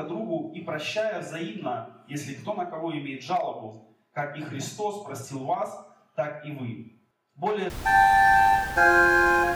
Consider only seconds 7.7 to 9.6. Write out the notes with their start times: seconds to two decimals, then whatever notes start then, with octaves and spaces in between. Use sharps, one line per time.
7.86 G5 A5
8.77 F4 C5 G#5